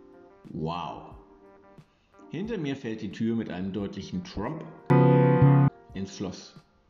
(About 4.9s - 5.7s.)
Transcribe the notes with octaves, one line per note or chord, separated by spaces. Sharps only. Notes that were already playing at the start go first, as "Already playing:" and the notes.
Already playing: C#3 F3 B3 F#4 B4
C#3